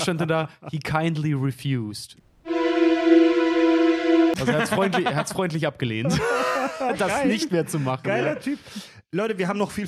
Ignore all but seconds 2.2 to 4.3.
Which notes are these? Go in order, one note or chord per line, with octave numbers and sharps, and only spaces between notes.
E4 F4 B4